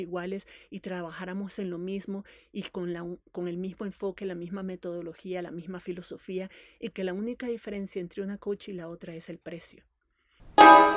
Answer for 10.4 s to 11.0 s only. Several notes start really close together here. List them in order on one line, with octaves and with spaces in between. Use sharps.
G#4 G3 E4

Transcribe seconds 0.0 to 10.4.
iguales y trabajáramos en lo mismo y con, el mismo enfoque, la misma metodología, la misma filosofía y que la única diferencia entre una coach y la otra es el precio.